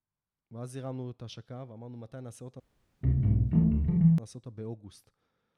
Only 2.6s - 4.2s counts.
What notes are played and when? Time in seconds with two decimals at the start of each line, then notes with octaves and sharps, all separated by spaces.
3.03 D1 C#2 C3
3.23 B1 G#2
3.51 D1 E3 A3
3.71 D2
3.84 F1 F3
4.01 E3